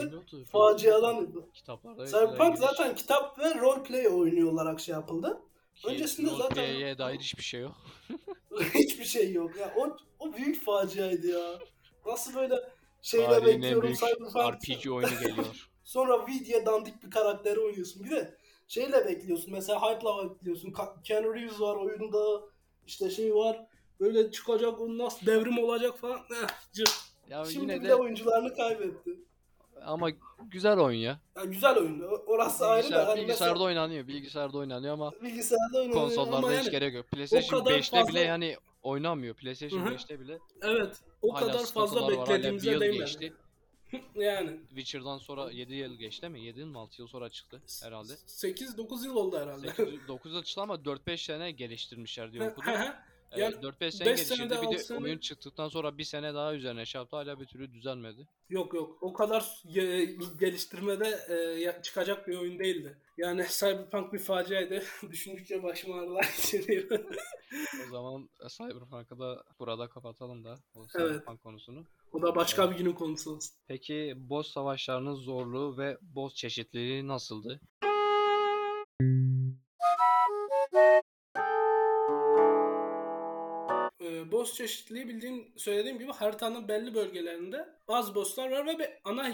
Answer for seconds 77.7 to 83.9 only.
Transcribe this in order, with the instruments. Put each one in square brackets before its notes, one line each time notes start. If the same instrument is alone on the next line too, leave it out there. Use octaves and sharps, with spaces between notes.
[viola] G#4
[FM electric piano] C3
[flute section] F5 D#6
F#5 B5 E6
G#4
C#5 A5
F#4 D#5 A5
[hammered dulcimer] G#4 A4 G5
D3
E3 G#3
F#3 B3 D5